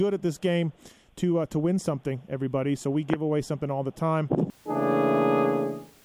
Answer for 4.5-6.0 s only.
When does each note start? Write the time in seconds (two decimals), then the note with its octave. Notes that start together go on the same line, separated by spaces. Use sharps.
4.68 C#3 E3 A3 A#3 D4 G#4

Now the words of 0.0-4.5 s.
good at this game to uh, to win something, everybody. So we give away something all the time,